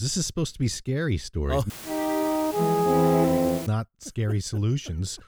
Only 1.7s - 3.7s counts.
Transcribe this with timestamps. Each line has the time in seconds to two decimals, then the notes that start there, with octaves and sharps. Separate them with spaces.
1.86 D#4 G4
2.53 E3 F3 G#3 G#4
2.87 E2 E3 C4 E4
3.26 F2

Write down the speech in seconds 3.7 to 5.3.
not scary solutions.